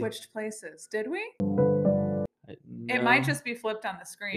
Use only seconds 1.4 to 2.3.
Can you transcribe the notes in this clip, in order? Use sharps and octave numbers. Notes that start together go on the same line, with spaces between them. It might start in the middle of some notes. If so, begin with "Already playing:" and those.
Already playing: G2 D3 F3 B4
D3 B4
G2 D5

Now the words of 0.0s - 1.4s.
switched places, did we?